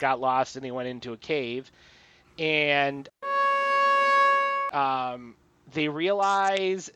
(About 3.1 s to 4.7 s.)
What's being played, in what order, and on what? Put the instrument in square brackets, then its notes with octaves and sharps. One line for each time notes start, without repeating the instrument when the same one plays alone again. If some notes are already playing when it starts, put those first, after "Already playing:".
[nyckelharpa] C#5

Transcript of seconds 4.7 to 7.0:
um, they realize